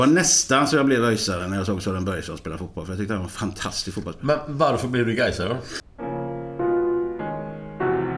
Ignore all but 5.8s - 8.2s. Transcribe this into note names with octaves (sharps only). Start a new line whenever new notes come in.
C#3 F3 A#3 C#4
B2 G#3 B3 F4
D#3 G#3 C#4
F1 E2 C3 F#4